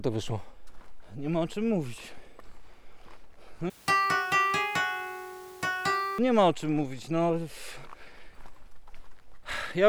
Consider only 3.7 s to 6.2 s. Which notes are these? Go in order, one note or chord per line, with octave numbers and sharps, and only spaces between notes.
G4
F#4
G4
G#4
F#4
F#4
G4